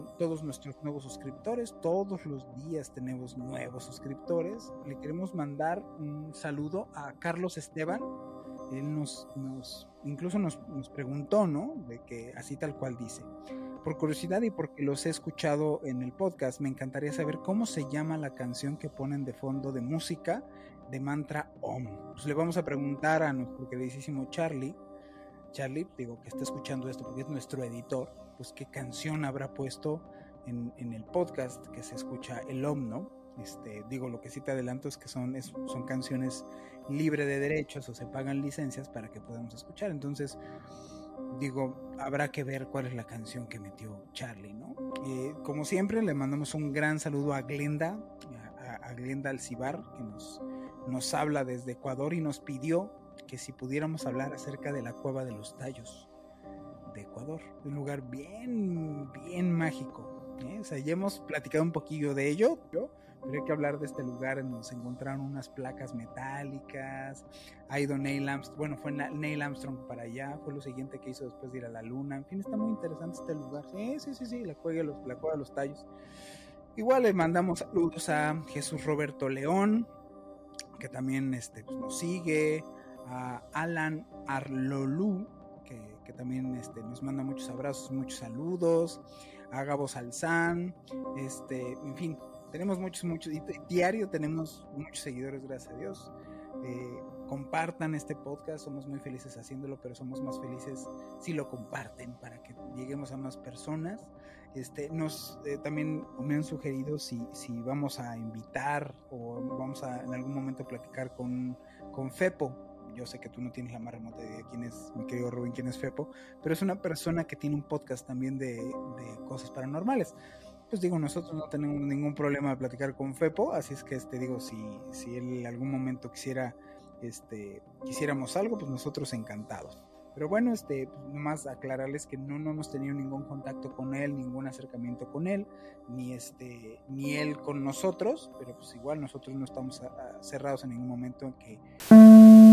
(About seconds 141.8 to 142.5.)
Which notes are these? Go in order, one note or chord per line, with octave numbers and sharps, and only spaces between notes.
A3